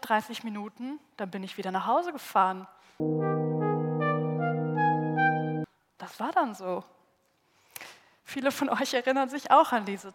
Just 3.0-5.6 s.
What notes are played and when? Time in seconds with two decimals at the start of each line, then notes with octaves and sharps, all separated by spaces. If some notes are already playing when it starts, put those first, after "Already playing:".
Already playing: D#3 B3 D#4
3.20 G4
3.61 G#4
3.99 D5
4.38 F5
4.77 G#5
5.17 G5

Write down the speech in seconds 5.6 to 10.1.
Das war dann so. Viele von euch erinnern sich auch an diese